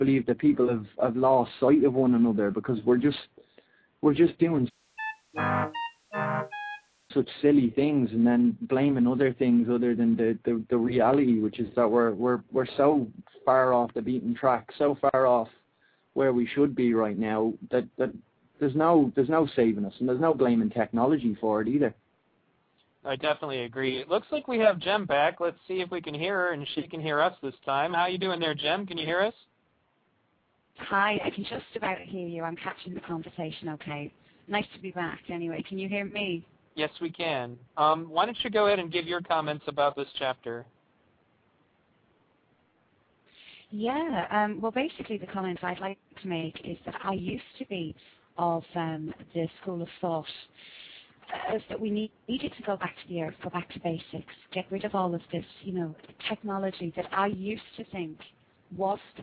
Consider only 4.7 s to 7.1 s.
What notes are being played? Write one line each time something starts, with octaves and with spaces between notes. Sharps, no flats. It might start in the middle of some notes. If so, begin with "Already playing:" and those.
A5
G#2 D#3 G3 B3 G#5
A#5
C3 D#3 G#3 A5
G#5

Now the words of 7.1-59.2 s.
such silly things and then blaming other things other than the, the, the reality, which is that we're we're we're so far off the beaten track, so far off where we should be right now that, that there's no there's no saving us and there's no blaming technology for it either. I definitely agree. It looks like we have Jem back. Let's see if we can hear her and she can hear us this time. How are you doing there, Jem? Can you hear us? Hi, I can just about hear you. I'm catching the conversation okay. Nice to be back anyway. Can you hear me? Yes, we can. Um, why don't you go ahead and give your comments about this chapter? Yeah, um, well, basically the comments I'd like to make is that I used to be of um, the school of thought uh, that we need, needed to go back to the earth, go back to basics, get rid of all of this, you know, technology that I used to think was the